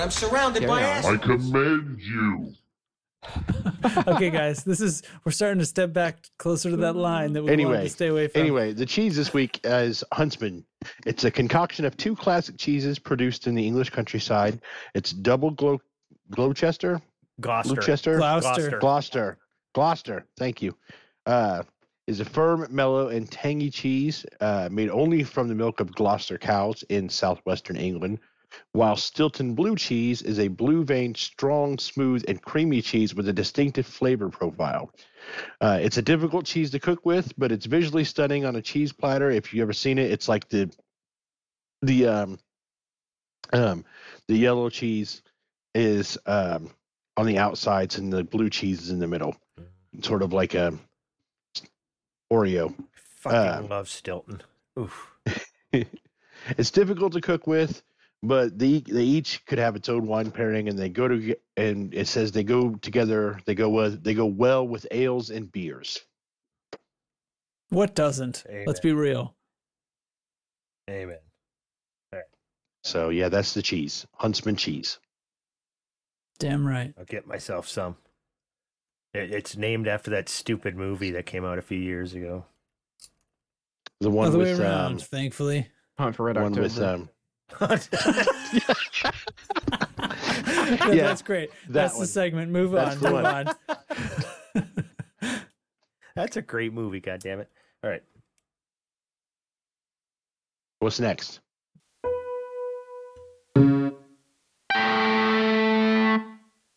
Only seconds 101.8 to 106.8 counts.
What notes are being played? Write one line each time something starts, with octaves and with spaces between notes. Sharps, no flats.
B4
C#3
A3 G5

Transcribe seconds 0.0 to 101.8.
I'm surrounded by Carry on. I assholes. commend you. Okay, guys. This is. We're starting to step back closer to that line that we wanted Anyway, to stay away from. Anyway, the cheese this week is Huntsman. It's a concoction of two classic cheeses produced in the English countryside. It's double Glo- Gloucester, Gloucester. Gloucester, Gloucester. Gloucester, Gloucester. Thank you. Uh, is a firm, mellow, and tangy cheese uh, made only from the milk of Gloucester cows in southwestern England. While Stilton Blue cheese is a blue veined, strong, smooth, and creamy cheese with a distinctive flavor profile. Uh, it's a difficult cheese to cook with, but it's visually stunning on a cheese platter. If you've ever seen it, it's like the the um um the yellow cheese is um on the outsides and the blue cheese is in the middle, sort of like a Oreo. Fucking Uh, love Stilton. Oof. it's difficult to cook with, but they they each could have its own wine pairing, and they go to and it says they go together. They go with they go well with ales and beers. What doesn't? Amen. Let's be real. Amen. So yeah, that's the cheese, Huntsman cheese. Damn right. I'll get myself some. It, it's named after that stupid movie that came out a few years ago. The one Other way with around. um, thankfully. Hunt for Red one October. with um, Yeah, Yeah, that's great. that That's one. the segment. Move That's on. the Move on. That's a great movie. God damn it! All right. what's next?